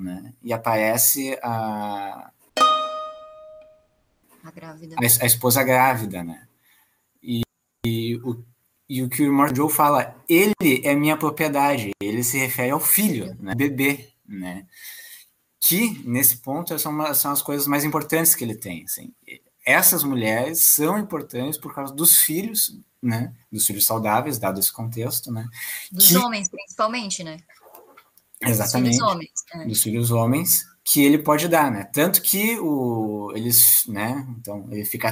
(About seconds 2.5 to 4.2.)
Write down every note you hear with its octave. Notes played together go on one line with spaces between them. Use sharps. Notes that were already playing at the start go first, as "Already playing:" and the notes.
D#5 D#6